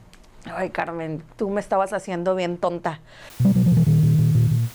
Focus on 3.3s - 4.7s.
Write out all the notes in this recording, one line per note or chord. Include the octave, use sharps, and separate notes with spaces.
B2 G3
B2 F#3
F3
B2
E3
A#2 D#3
A#2
A#2
A#2
A#2